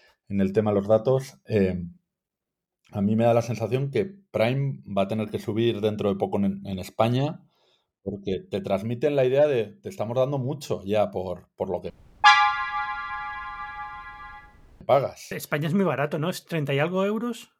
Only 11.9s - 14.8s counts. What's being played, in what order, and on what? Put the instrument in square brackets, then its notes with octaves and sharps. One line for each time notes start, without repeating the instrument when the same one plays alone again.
[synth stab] G#5 C6 D6 F6 G#6 B6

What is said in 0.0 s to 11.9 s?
en el tema de los datos, eh, a mí me da la sensación que Prime va a tener que subir dentro de poco en, España porque te transmiten la idea de te estamos dando mucho ya por, por lo que